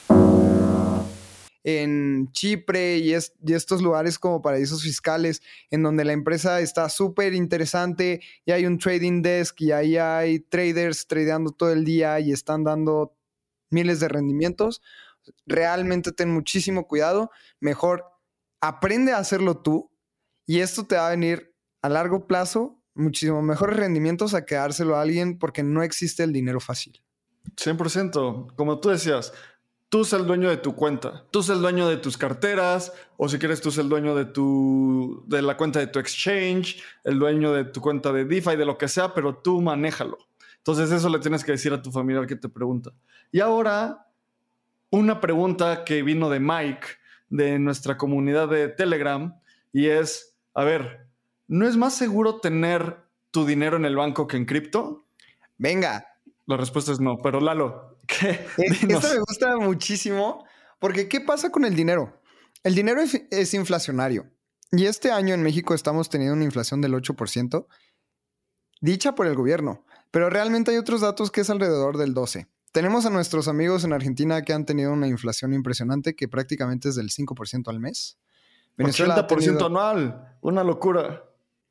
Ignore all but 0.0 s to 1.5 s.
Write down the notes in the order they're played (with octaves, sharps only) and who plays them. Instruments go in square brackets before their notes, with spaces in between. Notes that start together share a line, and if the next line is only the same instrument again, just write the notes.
[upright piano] G#1 F#2 B3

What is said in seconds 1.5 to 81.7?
en Chipre y, estos lugares como paraísos fiscales, en donde la empresa está súper interesante y hay un trading desk y ahí hay traders tradeando todo el día y están dando miles de rendimientos. Realmente ten muchísimo cuidado. Mejor aprende a hacerlo tú y esto te va a venir a largo plazo muchísimo mejores rendimientos a quedárselo a alguien porque no existe el dinero fácil. 100%, como tú decías, tú eres el dueño de tu cuenta, tú eres el dueño de tus carteras, o si quieres, tú eres el dueño de tu, de la cuenta de tu exchange, el dueño de tu cuenta de DeFi, de lo que sea, pero tú manéjalo. Entonces eso le tienes que decir a tu familiar que te pregunta. Y ahora, una pregunta que vino de Mike, de nuestra comunidad de Telegram, y es, a ver, ¿no es más seguro tener tu dinero en el banco que en cripto? Venga. La respuesta es no, pero Lalo, eh, esto me gusta muchísimo porque ¿qué pasa con el dinero? El dinero es, inflacionario y este año en México estamos teniendo una inflación del 8%, dicha por el gobierno, pero realmente hay otros datos que es alrededor del 12%. Tenemos a nuestros amigos en Argentina que han tenido una inflación impresionante que prácticamente es del 5% al mes. Venezuela 80% anual, una locura.